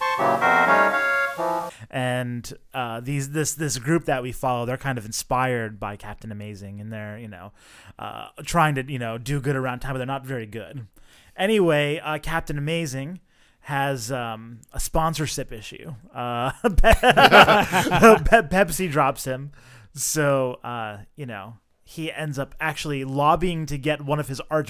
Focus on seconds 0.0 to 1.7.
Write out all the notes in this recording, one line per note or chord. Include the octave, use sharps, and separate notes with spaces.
C5 A5 C6 C#6
A#2 C#3 E3 F#3 G4
F2 B2 F#4 A#4 C5 E5
G3 A3 C#4 D#4 C#5 F5
C#5 F5
E3 F3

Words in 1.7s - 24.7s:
And uh, these this this group that we follow, they're kind of inspired by Captain Amazing, and they're you know uh, trying to you know do good around time, but they're not very good. Anyway, uh, Captain Amazing has um, a sponsorship issue. Uh, Pe- Pepsi drops him, so uh, you know he ends up actually lobbying to get one of his arch